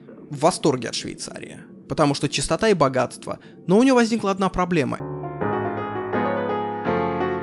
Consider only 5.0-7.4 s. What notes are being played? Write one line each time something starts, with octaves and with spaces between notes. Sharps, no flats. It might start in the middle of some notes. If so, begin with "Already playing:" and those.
Already playing: D2 C#3 F#3
F4
A1 G#2 G#3 G#4
F#4
F4
G#4
F#4
G#2 F3 G#3 B3 G#4
C#5
B4
G#4
F#2 C#3 F3 A3
F#4